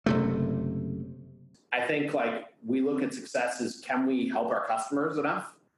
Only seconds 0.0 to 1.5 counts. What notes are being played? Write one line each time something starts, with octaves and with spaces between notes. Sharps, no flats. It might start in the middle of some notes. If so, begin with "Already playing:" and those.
F#1 C3 A3